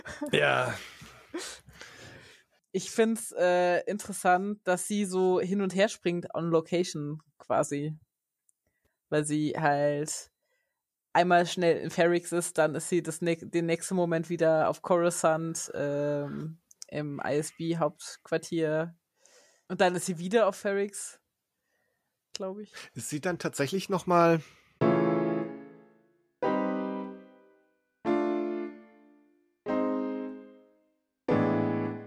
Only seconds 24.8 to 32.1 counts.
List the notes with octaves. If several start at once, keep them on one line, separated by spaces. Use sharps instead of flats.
C#3 E3 A3 C#4 F4
G3 C4 D#4 G4 B4
A3 D4 F4
G#3 C4 D#4
A2 E3 G#3 B3 D4